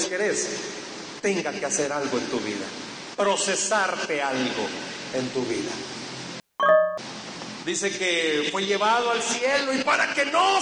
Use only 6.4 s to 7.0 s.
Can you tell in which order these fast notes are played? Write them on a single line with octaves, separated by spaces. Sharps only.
C#6 D5 D#6 D#5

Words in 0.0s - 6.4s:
querés, tenga que hacer algo en tu vida, procesarte algo en tu vida.